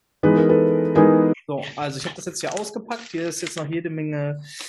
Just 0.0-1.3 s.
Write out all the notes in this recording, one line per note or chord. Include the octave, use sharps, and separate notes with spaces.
E3 G#3 B3 D#4 B4
A#4
A4 B4
E3 G#3 B3 D#4 G#4 A#4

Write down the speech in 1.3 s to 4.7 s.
So, also ich habe das jetzt hier ausgepackt. Hier ist jetzt noch jede Menge